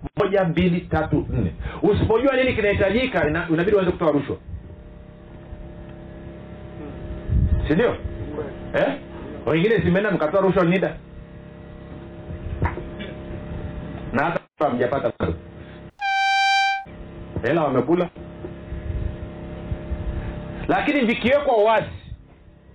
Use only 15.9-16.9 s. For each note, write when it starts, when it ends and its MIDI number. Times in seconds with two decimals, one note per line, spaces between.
16.02 16.82 79